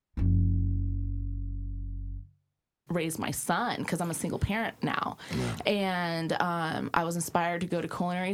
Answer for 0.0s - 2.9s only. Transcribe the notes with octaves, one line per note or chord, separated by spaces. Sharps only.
F#1 F3